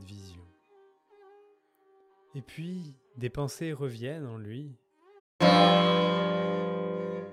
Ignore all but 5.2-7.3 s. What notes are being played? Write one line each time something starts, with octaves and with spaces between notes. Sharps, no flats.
G2 F3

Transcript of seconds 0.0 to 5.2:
vision. Et puis, des pensées reviennent en lui